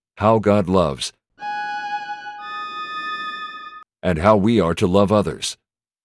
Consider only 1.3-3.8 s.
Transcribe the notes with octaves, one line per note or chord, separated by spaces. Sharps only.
G#5 F#6
D#6 A6